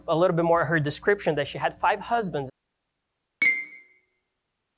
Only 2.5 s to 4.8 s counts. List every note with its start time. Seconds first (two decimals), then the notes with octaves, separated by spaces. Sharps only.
3.42 C7 C#7